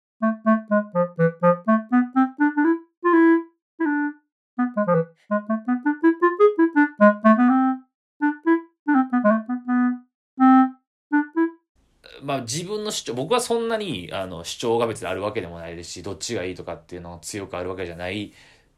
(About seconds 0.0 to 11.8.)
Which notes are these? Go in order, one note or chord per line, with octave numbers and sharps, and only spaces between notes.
A3
A3
G#3
F3
E3
F3
A3
B3
C4
D4
D4
E4
F4
E4
E4
D4
B3
G#3
F3
E3
G#3
A3
B3
D4
E4
F4
G#4
E4
D4
G#3
A3
B3
C4
D4
E4
D4
C4
B3
G#3
A3
B3
B3
C4
D4
E4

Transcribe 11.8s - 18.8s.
まあ自分の主張、僕はそんなにあの主張が別にあるわけでもないですし、どっちがいいとかっていうのが強くあるわけじゃない、